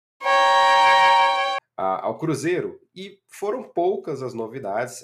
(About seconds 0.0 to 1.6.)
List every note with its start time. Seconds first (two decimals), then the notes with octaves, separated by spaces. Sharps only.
0.23 C#5 G5 A#5